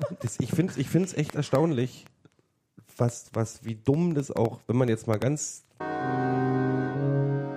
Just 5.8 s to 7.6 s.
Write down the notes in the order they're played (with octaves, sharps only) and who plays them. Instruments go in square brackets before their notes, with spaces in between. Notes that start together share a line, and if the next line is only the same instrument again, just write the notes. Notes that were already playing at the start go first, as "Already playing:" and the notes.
Already playing: [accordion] F#2 D#3 G#3 D#4 F#4
[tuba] C3
[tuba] C#3 [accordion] F#3 A#3 D#4